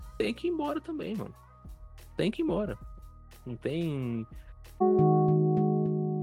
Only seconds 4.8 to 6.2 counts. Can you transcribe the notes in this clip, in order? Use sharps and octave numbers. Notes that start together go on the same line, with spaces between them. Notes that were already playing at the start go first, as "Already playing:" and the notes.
Already playing: G#3 F#4
D#3
D#3
G#3
G#3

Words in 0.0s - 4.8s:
tem que ir embora também, mano. Tem que ir embora. Não tem.